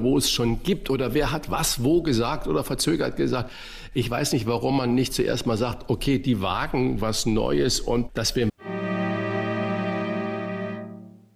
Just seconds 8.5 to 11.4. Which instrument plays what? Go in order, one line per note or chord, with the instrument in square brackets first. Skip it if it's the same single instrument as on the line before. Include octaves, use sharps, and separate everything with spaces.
[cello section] A2 F#3 G3 E4 G4 D#5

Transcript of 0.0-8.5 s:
wo es schon gibt oder wer hat was wo gesagt oder verzögert gesagt. Ich weiß nicht, warum man nicht zuerst mal sagt, okay, die wagen was Neues und das werden